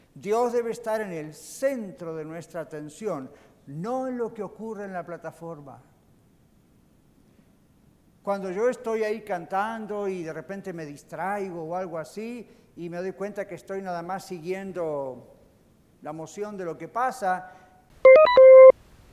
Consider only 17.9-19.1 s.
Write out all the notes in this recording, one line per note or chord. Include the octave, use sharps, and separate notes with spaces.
C5
D#5
B5
C5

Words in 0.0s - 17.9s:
Dios debe estar en el centro de nuestra atención, no en lo que ocurre en la plataforma. Cuando yo estoy ahí cantando y de repente me distraigo o algo así y me doy cuenta que estoy nada más siguiendo la emoción de lo que pasa,